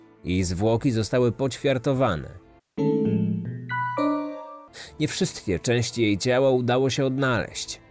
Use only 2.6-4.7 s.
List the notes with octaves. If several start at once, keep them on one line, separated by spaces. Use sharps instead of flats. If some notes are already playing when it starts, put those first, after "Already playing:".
D3 D#3 G#3 A3 C#4 A4
A2 F3 G#3
B2
B5 F#6 B6
D4 C5 C#5 D#5 A#5 D6